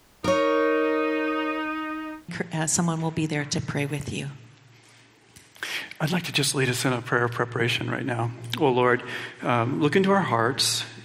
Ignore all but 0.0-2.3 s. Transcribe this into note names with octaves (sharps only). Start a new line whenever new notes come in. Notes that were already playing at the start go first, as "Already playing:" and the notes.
D#4 A#4 C#5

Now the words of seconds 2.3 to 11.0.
uh, someone will be there to pray with you. I'd like to just lead us in a prayer of preparation right now. Oh, Lord, um, look into our hearts,